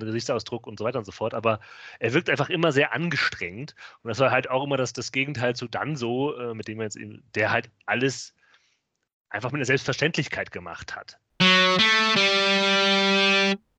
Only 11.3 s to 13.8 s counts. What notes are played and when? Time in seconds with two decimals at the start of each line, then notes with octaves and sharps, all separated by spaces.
11.41 F#3
11.79 A3
12.16 G3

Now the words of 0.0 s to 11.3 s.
Gesichtsausdruck und so weiter und so fort. Aber er wirkt einfach immer sehr angestrengt. Und das war halt auch immer das, das Gegenteil zu dann so, äh, mit dem er jetzt, eben- der halt alles einfach mit einer Selbstverständlichkeit gemacht hat.